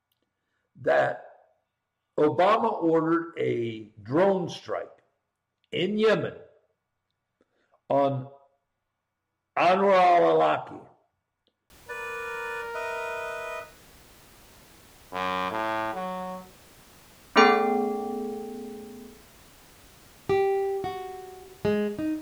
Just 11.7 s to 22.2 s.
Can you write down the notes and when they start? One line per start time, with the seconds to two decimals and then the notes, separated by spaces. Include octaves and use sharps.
11.89 A#4 B4 D5
12.74 B4 D#5 E5
15.13 F#2
15.51 A2
15.94 F#3
17.36 A3 B3 C#4 G#4 A4 G5
20.29 G4
20.84 F#4
21.65 G#3
21.99 D#4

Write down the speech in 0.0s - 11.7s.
that Obama ordered a drone strike in Yemen on Anwar al-Awlaki,